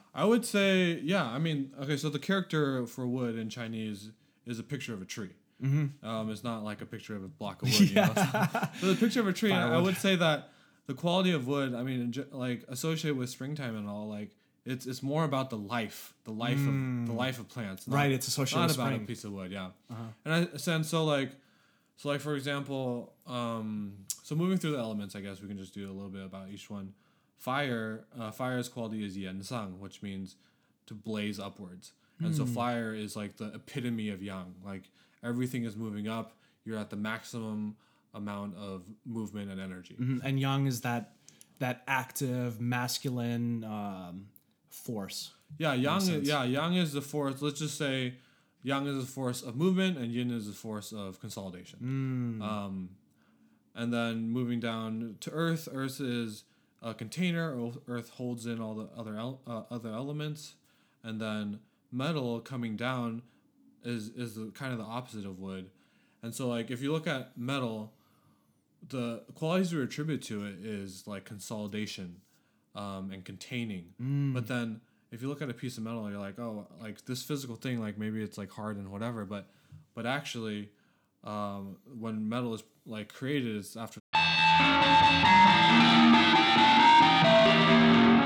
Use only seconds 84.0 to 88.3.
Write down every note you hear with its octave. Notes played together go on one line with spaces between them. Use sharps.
E2 A5
E2
C#4
E2 A5
E2 A5
G3 A#5
E3 A5
A#3
G5
A#3
E4 A5
A#3 G5
C#4 A5
E4 A#5
E3 G5
A#3 E5
E3 G4
A#3
C#4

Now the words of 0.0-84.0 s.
I would say, yeah. I mean, okay. So the character for wood in Chinese is a picture of a tree. Mm-hmm. Um, it's not like a picture of a block of wood. You know? so the picture of a tree. I would say that the quality of wood. I mean, like associated with springtime and all, like it's it's more about the life, the life of the life of plants. not- Right, it's associated with not about spring. a piece of wood. Yeah. And I and so like. So like for example, um, so moving through the elements, I guess we can just do a little bit about each one. Fire, uh, fire's quality is yan shang, which means to blaze upwards, and so fire is like the epitome of yang. Like everything is moving up. You're at the maximum amount of movement and energy. Mhm, And yang is that that active masculine um, force. Yeah, yang. sense. Yeah, yang is the force. Let's just say, yang is the force of movement, and yin is the force of consolidation. Um, and then moving down to earth, earth is a container. Earth- Earth holds in all the other el- uh, other elements, and then metal coming down is is the kind of the opposite of wood. And so, like, if you look at metal, the qualities we attribute to it is like consolidation um, and containing. But then if you look at a piece of metal, you're like, oh, like this physical thing, like maybe it's like hard and whatever. But but actually, um, when metal is like created, it's after